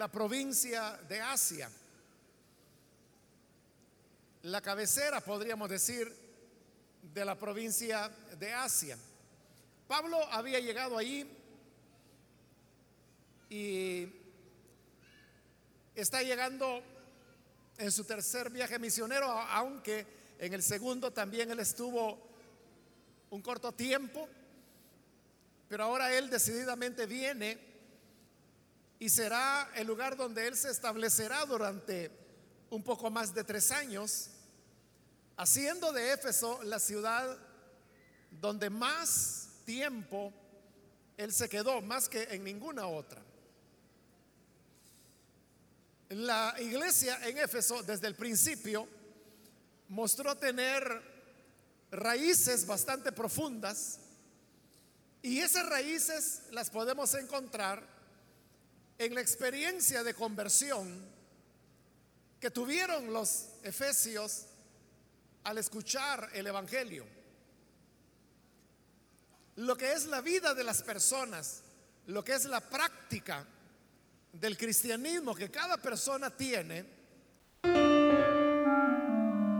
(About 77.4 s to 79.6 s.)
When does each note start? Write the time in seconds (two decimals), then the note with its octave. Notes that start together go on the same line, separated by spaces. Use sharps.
77.64 F4
77.75 D4
78.10 C#4
78.19 D4
78.64 C#4
78.87 B3
79.08 A3
79.30 G#3